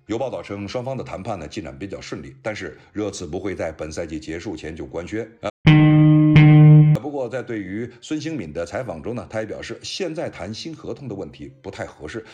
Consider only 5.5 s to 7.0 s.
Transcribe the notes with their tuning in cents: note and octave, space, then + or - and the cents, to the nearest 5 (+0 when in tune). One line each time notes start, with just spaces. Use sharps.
D#3 -30
D#3 -45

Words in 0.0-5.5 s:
有报道称，双方的谈判呢进展比较顺利，但是热刺不会在本赛季结束前就官宣啊。